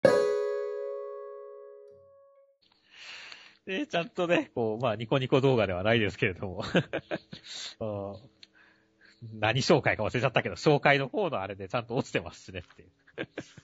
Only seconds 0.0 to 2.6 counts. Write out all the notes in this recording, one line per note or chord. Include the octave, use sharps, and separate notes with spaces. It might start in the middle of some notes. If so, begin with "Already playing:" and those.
G#4 B4 C#5